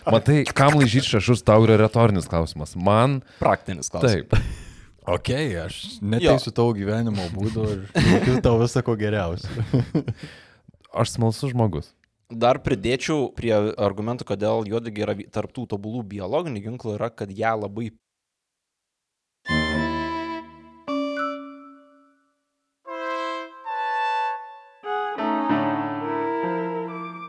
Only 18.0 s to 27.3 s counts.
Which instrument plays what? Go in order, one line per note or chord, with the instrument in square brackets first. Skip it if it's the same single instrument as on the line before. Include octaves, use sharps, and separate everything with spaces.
[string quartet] D#2 C6 A6
E4
[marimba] C#4 [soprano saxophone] D5
[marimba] E6 F#6
[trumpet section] E4 C5
B4 C#5 A5
[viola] G#4 F#5
[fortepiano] A3 [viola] C#4 D#4
[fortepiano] A2 D3 A3
[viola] E4 A#4
[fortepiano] F3
[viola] D6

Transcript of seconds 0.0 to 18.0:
matai, kam laižyti šašus, tau yra retorinis klausimas. Man Praktinis klausimas. taip. Ok, aš neteisiu tavo gyvenimo būdo ir linkiu tau visako geriausio. Aš smalsus žmogus. Dar pridėčiau prie argumentų, kodėl juodligė yra tarptų tobulų biologinių ginklų, yra, kad ją labai